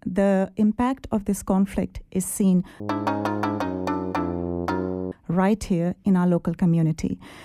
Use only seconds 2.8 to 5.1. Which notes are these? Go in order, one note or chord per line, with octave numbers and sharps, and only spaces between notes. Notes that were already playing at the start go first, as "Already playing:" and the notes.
Already playing: G#2
D4 E4
C#4 D#4
D#4 F4
D4 E4
F#2 C#4 D#4
D4 E4
F2 D4 E4
F#2 D#4 F4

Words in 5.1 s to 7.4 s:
right here in our local community,